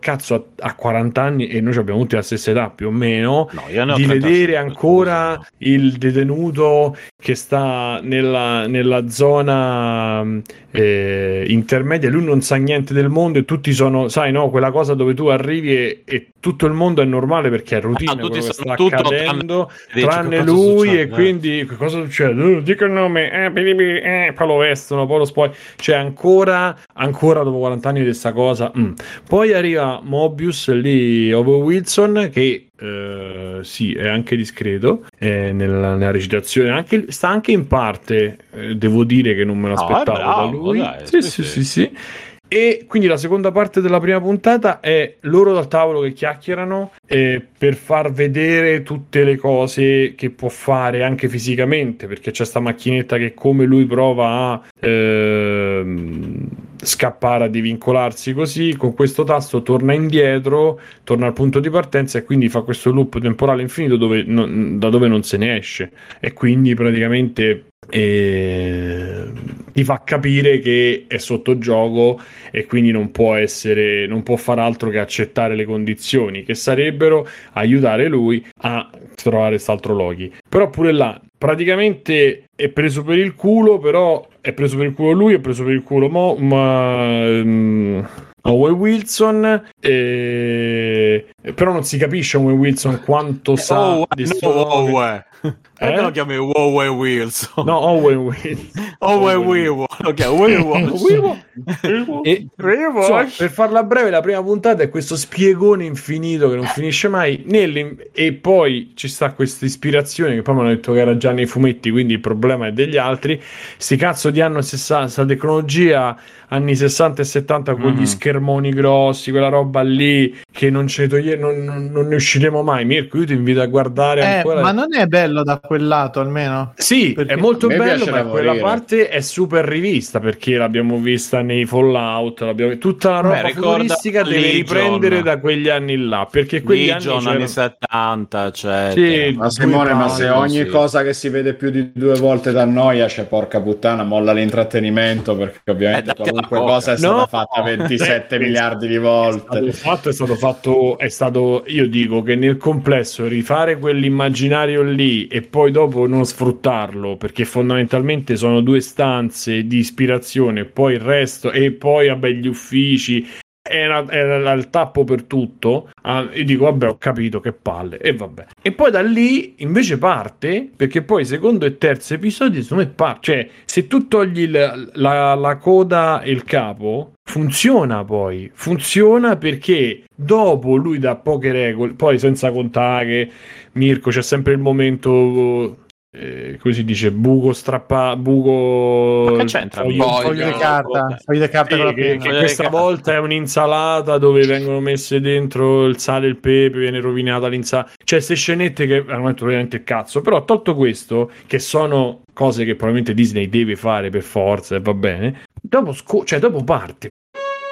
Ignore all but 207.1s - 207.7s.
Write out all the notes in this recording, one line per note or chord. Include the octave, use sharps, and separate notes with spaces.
C#5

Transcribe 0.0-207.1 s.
cazzo a, a 40 anni e noi abbiamo tutti la stessa età più o meno No, di 35, vedere ancora il detenuto che sta nella, nella zona eh, intermedia, lui non sa niente del mondo e tutti sono, sai, no, quella cosa dove tu arrivi e, e tutto il mondo è normale perché è routine Ah, tutti sta tutto, accadendo, tranne cosa lui succede? e quindi che cosa succede? Uh, dico il nome, eh, eh, poi lo vestono, poi lo spoil, cioè ancora, ancora dopo 40 anni di questa cosa. mm. Poi arriva Mobius lì, Owen Wilson, che eh, sì, è anche discreto eh, nella, nella recitazione, anche, sta anche in parte, eh, devo dire che non me No, l'aspettavo è bravo, da lui. dai, sì, sì, sì, sì. sì, sì. E quindi la seconda parte della prima puntata è loro dal tavolo che chiacchierano eh, per far vedere tutte le cose che può fare anche fisicamente, perché c'è sta macchinetta che come lui prova a ehm, scappare, a divincolarsi così, con questo tasto torna indietro, torna al punto di partenza e quindi fa questo loop temporale infinito dove non- da dove non se ne esce. E quindi praticamente eh, ti fa capire che è sotto gioco e quindi non può essere, non può far altro che accettare le condizioni che sarebbero aiutare lui a trovare quest'altro Loki. Però pure là, praticamente è preso per il culo, però è preso per il culo lui, è preso per il culo Mo, ma, ehm, Owen Wilson, eh, però non si capisce Owen Wilson quanto sa Oh, di no. Owe. Perché Eh? lo chiami Owe Wilson? No, Owen Wilson. Owe Wilson. Insomma, per farla breve, la prima puntata è questo spiegone infinito che non finisce mai. nell'im- e poi ci sta questa ispirazione che poi mi hanno detto che era già nei fumetti, quindi il problema è degli altri. Sti cazzo di anno 60, sta tecnologia anni 60 e 70 con Mhm. gli schermoni grossi, quella roba lì che non ce ne toglie, non, non- non ne usciremo mai. Mirko, io ti invito a guardare Eh, ancora. ma non è bello da quel lato almeno? Sì, Perché è molto bello, ma quella parte è super rivista perché l'abbiamo vista nei Fallout, l'abbiamo... tutta la Beh, roba ricorda futuristica deve Legion. riprendere da quegli anni là, perché quegli Legion, anni, anni c'erano- 70, eccetera. Sì, Ma Simone, ma se ogni sì. cosa che si vede più di due volte da noia, c'è porca puttana, molla l'intrattenimento perché Eh, ovviamente alla qualunque cosa è stata No, fatta 27 eh, miliardi di è stato volte. fatto, è stato fatto, è stato, io dico che nel complesso rifare quell'immaginario lì e poi dopo non sfruttarlo, perché fondamentalmente sono due stanze di ispirazione, poi il resto, e poi vabbè gli uffici, era, il tappo per tutto. Ah, io dico, vabbè, ho capito che palle, e vabbè. E poi da lì invece parte, perché poi secondo e terzo episodio, secondo me parte. Cioè, se tu togli il- la, la coda e il capo, funziona poi. Funziona perché dopo lui dà poche regole, poi senza contare che Mirko c'è sempre il momento eh, come si dice, buco strappa, buco... Ma che c'entra? foglio- Poi, Fogli di carta, fogli di carta Sì, con la che, penna. che questa carta. volta è un'insalata dove vengono messe dentro il sale e il pepe, viene rovinata l'insalata. Cioè, queste scenette che hanno detto veramente cazzo. Però, tolto questo, che sono cose che probabilmente Disney deve fare per forza e va bene. Dopo, sco- cioè, dopo parte,